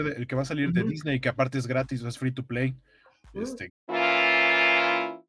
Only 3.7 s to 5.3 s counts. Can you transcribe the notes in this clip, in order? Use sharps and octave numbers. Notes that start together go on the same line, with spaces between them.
E3 A#3 C#4 E4 F4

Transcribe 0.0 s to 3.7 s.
de, el que va a salir de Disney, que aparte es gratis, es free to play. Este,